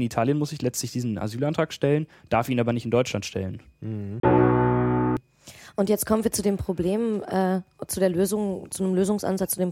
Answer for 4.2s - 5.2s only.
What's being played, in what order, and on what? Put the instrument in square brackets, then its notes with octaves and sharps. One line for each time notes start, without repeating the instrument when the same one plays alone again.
[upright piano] B1 B2 F#3